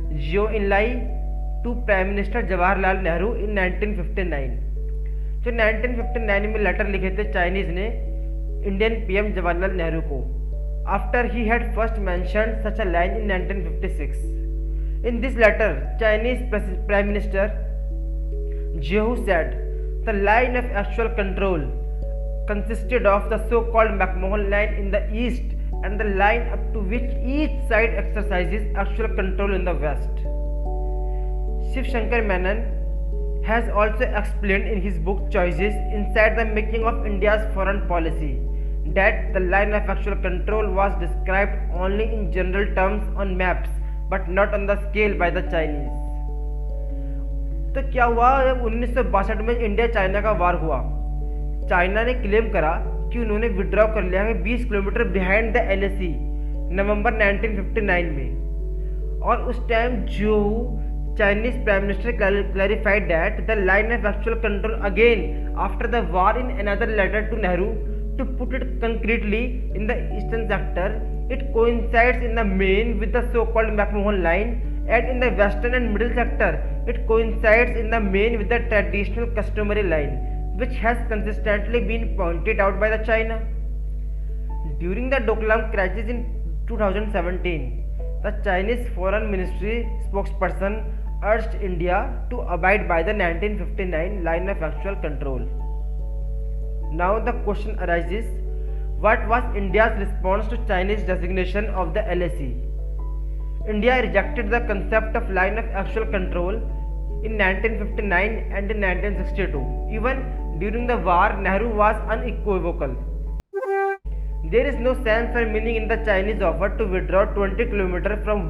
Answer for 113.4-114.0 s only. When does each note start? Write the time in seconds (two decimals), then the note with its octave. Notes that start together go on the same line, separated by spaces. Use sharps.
113.53 G4
113.60 C5
113.66 G4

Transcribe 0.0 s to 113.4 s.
Zhou Enlai to prime minister Jawaharlal Nehru in 1959 जो 1959 में letter लिखे थे चाइनीज़ ने इंडियन पीएम जवाहरलाल नेहरू को after he had first mention such a line in 1956 in this letter Chinese prime minister Zhou said the line of actual control consisted of the so called McMahon line in the east and the line up to which each side exercise actual control in the west Shiv Shankar Menon has also explain in his book choices inside the making of India's foreign policy that the line of actual control was describe only in general terms on maps but not on the scale by the Chinese तो क्या हुआ? उन्नीस सौ बासठ में India China का वार हुआ China ने क्लेम करा कि उन्होंने विड्रॉ कर लिया है 20 kilometre behind the L fifty nine में। और उस टाइम जो Chinese Prime Minister clarified that the line of actual control again after the war in another letter to Nehru. To put it concretely, in the eastern sector, it coincides in the main with the so called McMahon line, and in the western and middle sector, it coincides in the main with the traditional customary line, which has consistently been pointed out by the China. During the Doklam crisis in 2017, the Chinese Foreign Ministry spokesperson urged India to abide by the 1959 line of actual control. Now the question arises what was India's response to Chinese designation of the LAC? India rejected the concept of line of actual control in 1959 and in 1962. Even during the war, Nehru was unequivocal.